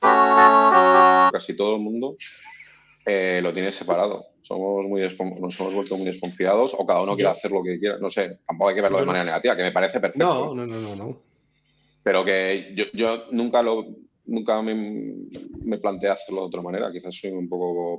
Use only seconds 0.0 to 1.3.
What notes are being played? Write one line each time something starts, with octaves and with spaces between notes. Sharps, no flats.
A3 C#4 F#4 G4 B4
F#4 A4
F#3 C#4 F#4 G4
G4